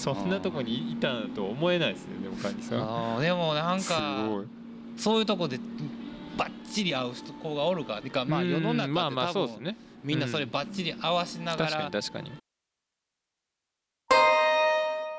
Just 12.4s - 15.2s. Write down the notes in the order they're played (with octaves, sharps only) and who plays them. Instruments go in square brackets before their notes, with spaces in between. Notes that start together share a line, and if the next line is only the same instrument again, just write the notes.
[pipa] C5 [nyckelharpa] D#5 [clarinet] A#5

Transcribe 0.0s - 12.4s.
そんなとこにいたと思えないですねでもカニさん。あーでもなんすかそういうとこでバッチリ合う人子がおるからまあ世の中ってうんまあまあ多分そうですねみんなそれバッチリ合わしなが確からに確かに。